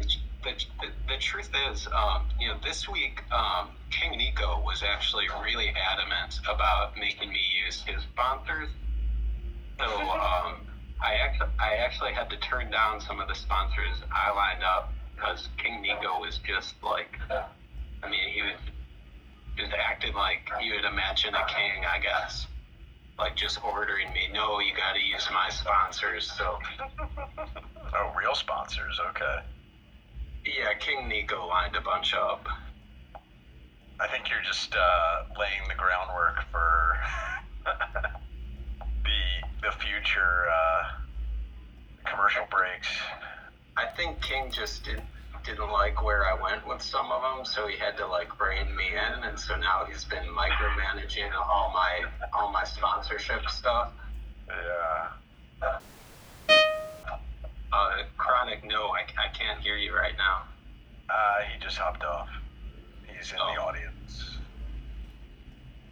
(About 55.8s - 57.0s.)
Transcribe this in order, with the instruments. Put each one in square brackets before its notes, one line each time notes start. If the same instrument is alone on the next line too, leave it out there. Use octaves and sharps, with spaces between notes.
[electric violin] D#5